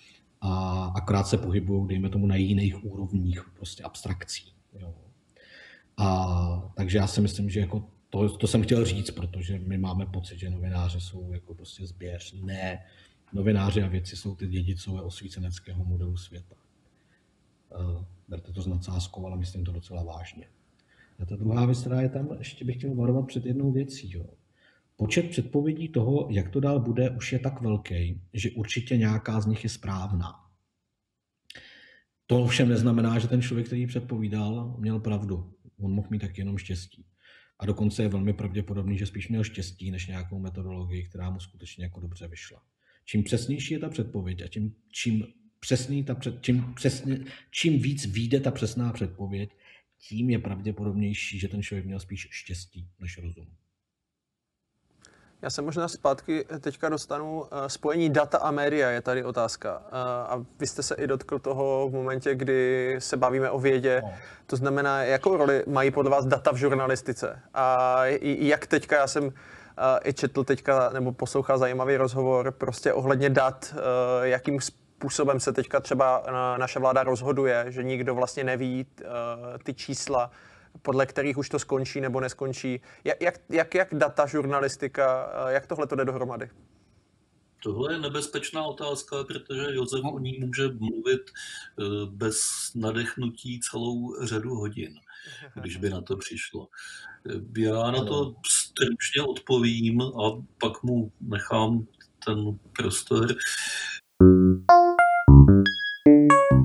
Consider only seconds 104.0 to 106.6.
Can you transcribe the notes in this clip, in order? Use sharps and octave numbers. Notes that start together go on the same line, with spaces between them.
F#2
F4
F5
C#2
G2
G#6
D3
C#5
C2